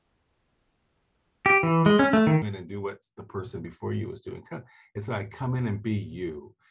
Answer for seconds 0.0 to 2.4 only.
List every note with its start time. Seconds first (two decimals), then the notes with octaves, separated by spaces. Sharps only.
1.46 G4
1.63 E3
1.86 G#3
1.99 C#4
2.13 A3
2.27 D#3